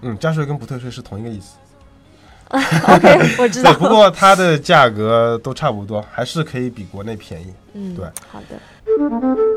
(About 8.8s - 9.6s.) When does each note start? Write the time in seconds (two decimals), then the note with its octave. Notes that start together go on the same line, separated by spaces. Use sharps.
8.87 A4
8.98 D4
9.10 A#3
9.20 C4
9.36 A4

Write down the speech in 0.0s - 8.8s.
嗯，加税跟不退税是同一个意思。OK，我知道对，。不过它的价格都差不多，还是可以比国内便宜。嗯，对，好的。